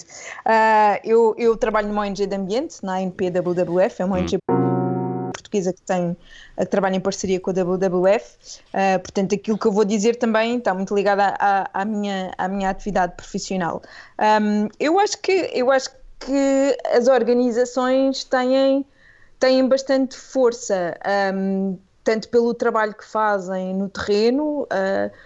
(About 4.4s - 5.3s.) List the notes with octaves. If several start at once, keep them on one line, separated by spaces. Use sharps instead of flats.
C3 F#3 C#4 F4 A#4